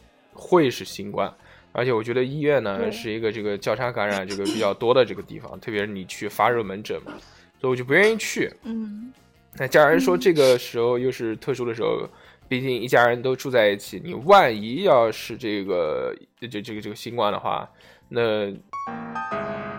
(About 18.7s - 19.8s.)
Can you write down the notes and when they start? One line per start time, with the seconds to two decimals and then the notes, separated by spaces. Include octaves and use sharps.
18.73 C#6
18.87 A1 A#3 G5
19.15 G5 A5 D#6 G6
19.31 G1 C2 G#3 E5 D#6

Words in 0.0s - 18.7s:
会是新冠。而且我觉得医院呢是一个这个交叉感染这个比较多的这个地方，特别是你去发热门诊嘛，所以我就不愿意去。嗯，那家人说这个时候又是特殊的时候，毕竟一家人都住在一起，你万一要是这个这这个这个新冠的话，那